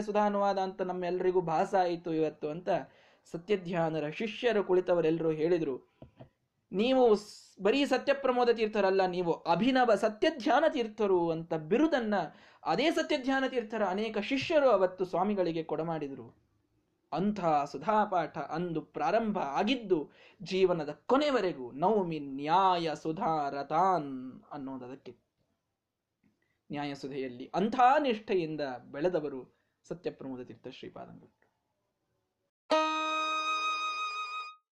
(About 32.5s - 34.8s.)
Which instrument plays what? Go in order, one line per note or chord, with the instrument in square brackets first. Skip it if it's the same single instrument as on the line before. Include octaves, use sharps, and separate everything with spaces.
[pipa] D#4 [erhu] D#6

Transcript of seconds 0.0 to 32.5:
ಸುಧಾ ಅನುವಾದ ಅಂತ ನಮ್ಮೆಲ್ಲರಿಗೂ ಭಾಸ ಆಯಿತು ಇವತ್ತು ಅಂತ ಸತ್ಯಧ್ಯಾನರ ಶಿಷ್ಯರು ಕುಳಿತವರೆಲ್ಲರೂ ಹೇಳಿದರು. ನೀವು ಬರೀ ಸತ್ಯಪ್ರಮೋದ ತೀರ್ಥರಲ್ಲ, ನೀವು ಅಭಿನವ ಸತ್ಯಧ್ಯಾನ ತೀರ್ಥರು ಅಂತ ಬಿರುದನ್ನು ಅದೇ ಸತ್ಯಧ್ಯಾನ ತೀರ್ಥರ ಅನೇಕ ಶಿಷ್ಯರು ಅವತ್ತು ಸ್ವಾಮಿಗಳಿಗೆ ಕೊಡಮಾಡಿದರು. ಅಂಥ ಸುಧಾಪಾಠ ಅಂದು ಪ್ರಾರಂಭ ಆಗಿದ್ದು ಜೀವನದ ಕೊನೆವರೆಗೂ ನೌಮಿ ನ್ಯಾಯ ಸುಧಾರತಾನ್ ಅನ್ನೋದಕ್ಕೆ ನ್ಯಾಯಸುಧೆಯಲ್ಲಿ ಅಂಥ ನಿಷ್ಠೆಯಿಂದ ಬೆಳೆದವರು ಸತ್ಯಪ್ರಮೋದ ತೀರ್ಥ ಶ್ರೀಪಾದಂಗಳು.